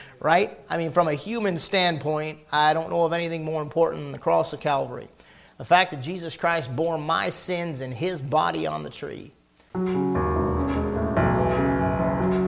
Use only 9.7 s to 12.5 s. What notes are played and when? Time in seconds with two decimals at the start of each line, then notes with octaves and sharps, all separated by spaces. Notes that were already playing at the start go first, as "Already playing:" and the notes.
9.75 F#3
9.94 C#3
10.15 D#2
10.36 E1
10.57 C#4
10.76 G#3
10.96 A2
11.17 B1
11.37 E3
11.57 C#3
11.79 F#2
11.99 F#1
12.20 F#3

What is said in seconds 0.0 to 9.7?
right? I mean, from a human standpoint, I don't know of anything more important than the cross of Calvary. The fact that Jesus Christ bore my sins in his body on the tree.